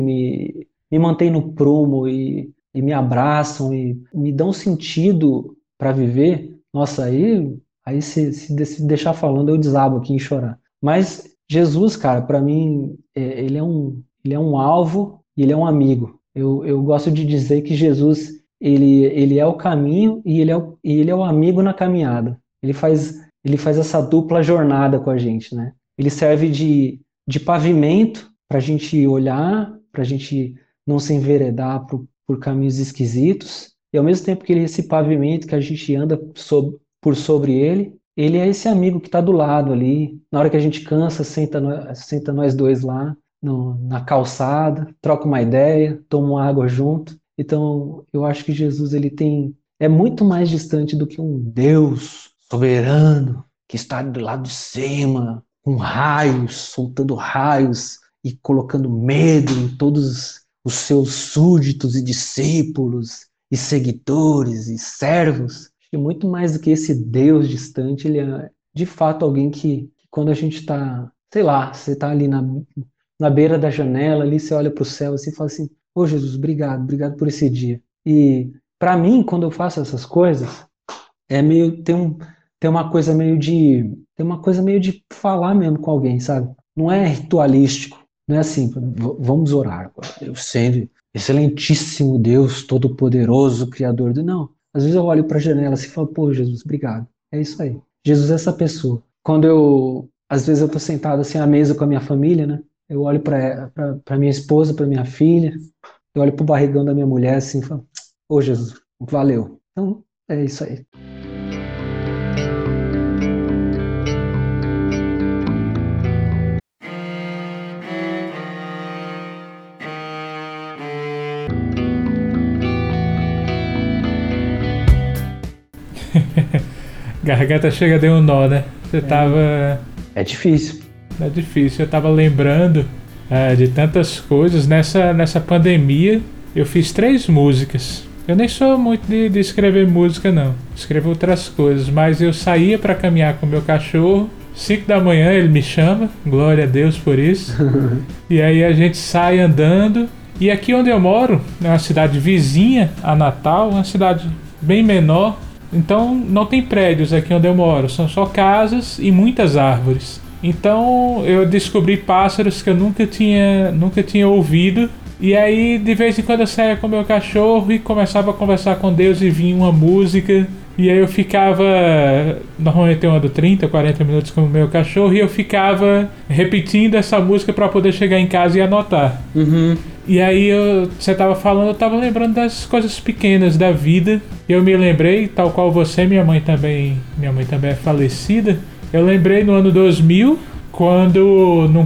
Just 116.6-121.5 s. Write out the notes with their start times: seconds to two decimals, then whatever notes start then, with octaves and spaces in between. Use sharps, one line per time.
116.83 D#3 F3
117.82 E3 F#3
118.31 D#3 F3
119.80 D#3
120.79 D3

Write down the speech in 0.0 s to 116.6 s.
e me, me mantém no prumo e, e me abraçam e me dão sentido para viver, nossa, aí, aí se, se, se, deixar falando eu desabo aqui em chorar. Mas Jesus, cara, para mim, é, ele, é um, ele é um alvo e ele é um amigo. Eu, eu gosto de dizer que Jesus ele, ele é o caminho e ele é o, ele é o amigo na caminhada. Ele faz, ele faz essa dupla jornada com a gente, né? Ele serve de, de pavimento para a gente olhar, para a gente não se enveredar por, por caminhos esquisitos. E ao mesmo tempo que ele é esse pavimento que a gente anda sob, por sobre ele, ele é esse amigo que está do lado ali. Na hora que a gente cansa, senta, senta nós dois lá no, na calçada, troca uma ideia, toma uma água junto. Então, eu acho que Jesus ele tem é muito mais distante do que um Deus soberano que está do lado de cima, com raios, soltando raios e colocando medo em todos os seus súditos e discípulos e seguidores e servos. E muito mais do que esse Deus distante, ele é de fato alguém que, quando a gente está, sei lá, você está ali na, na beira da janela, ali você olha para o céu assim, e fala assim: Ô oh, Jesus, obrigado, obrigado por esse dia. E para mim, quando eu faço essas coisas, é meio tem um tem uma coisa meio de tem uma coisa meio de falar mesmo com alguém, sabe? Não é ritualístico, Não é assim, vamos orar. Eu sendo excelentíssimo Deus, todo-poderoso, Criador do. Não. Às vezes eu olho para a janela assim e falo, pô, Jesus, obrigado. É isso aí. Jesus é essa pessoa. Quando eu, às vezes eu tô sentado assim à mesa com a minha família, né? Eu olho para minha esposa, para minha filha, eu olho pro barrigão da minha mulher assim e falo, ô oh, Jesus, valeu. Então, é isso aí.